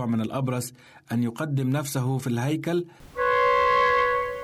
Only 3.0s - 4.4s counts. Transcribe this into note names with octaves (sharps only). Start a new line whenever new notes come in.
B4 C#5 C6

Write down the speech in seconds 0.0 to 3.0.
من الأبرص أن يقدم نفسه في الهيكل